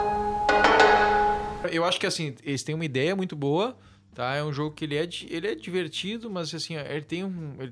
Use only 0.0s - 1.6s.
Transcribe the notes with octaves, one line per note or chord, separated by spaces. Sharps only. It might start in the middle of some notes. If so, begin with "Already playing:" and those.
Already playing: G#3 G#4
G#3 G#4
A3 A4
G#3 G#4